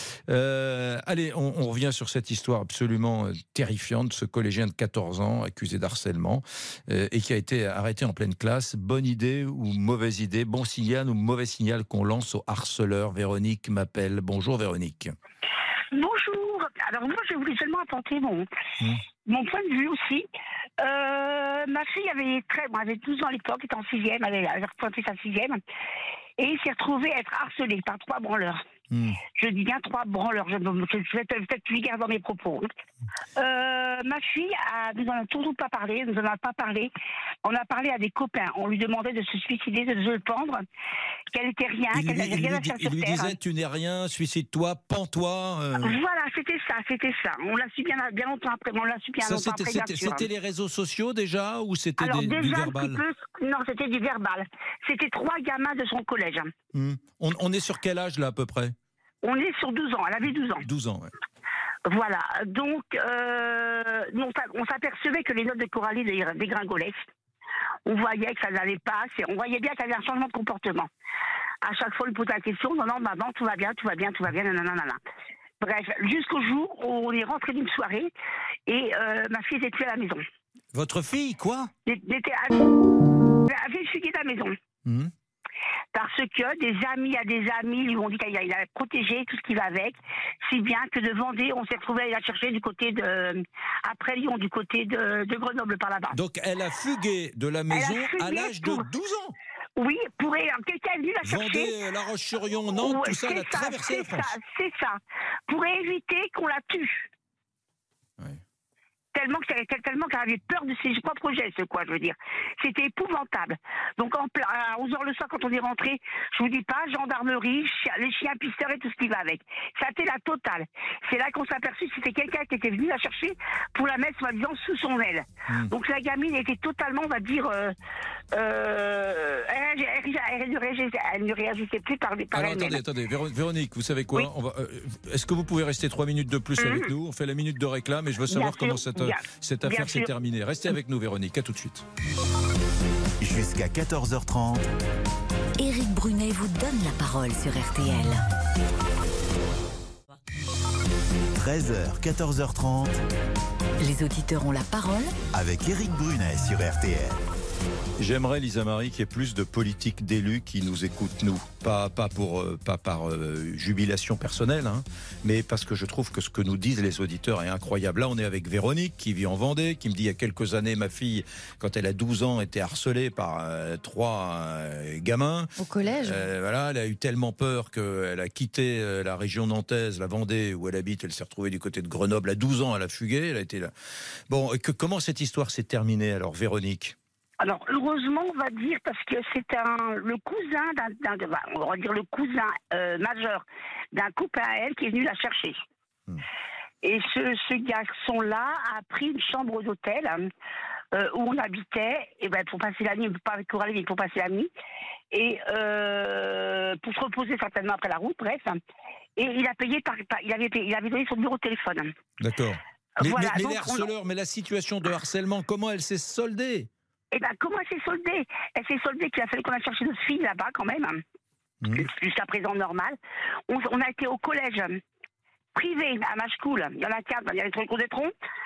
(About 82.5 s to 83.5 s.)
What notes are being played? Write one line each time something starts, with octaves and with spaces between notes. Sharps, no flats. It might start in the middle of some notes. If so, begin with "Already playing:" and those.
Already playing: A#3 E4
D4
F#4
D3
A#3